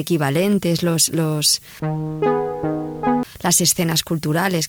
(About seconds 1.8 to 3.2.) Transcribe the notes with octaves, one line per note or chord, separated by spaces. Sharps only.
D#3
B3 G#4
D#3
B3 G#4